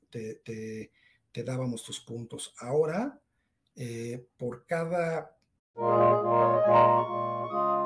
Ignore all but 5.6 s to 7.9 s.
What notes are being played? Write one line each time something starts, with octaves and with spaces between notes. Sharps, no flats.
A#2 G#3 F4 A#4
G#4
F4
G#4
A#2 G#3 F4
A#4
D#5
C#5
D#5
A#2 G#3 F4 G#5
A#5
A#5
C#6
A#2 G#3 F4
C#6
C#3 G#3 F4 D#6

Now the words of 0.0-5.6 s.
te, dábamos tus puntos. Ahora, eh, por cada